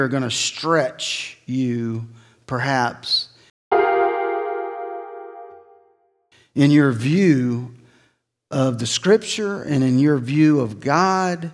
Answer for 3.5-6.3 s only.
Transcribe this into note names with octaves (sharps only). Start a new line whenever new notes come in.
F4 G4 G#4 A#4 F5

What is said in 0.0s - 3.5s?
are going to stretch you, perhaps,